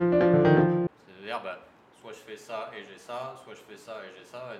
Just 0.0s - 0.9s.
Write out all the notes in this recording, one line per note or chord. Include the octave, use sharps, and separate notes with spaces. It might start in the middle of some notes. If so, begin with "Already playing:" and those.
Already playing: F3
D4
F3
D3
D#3
F3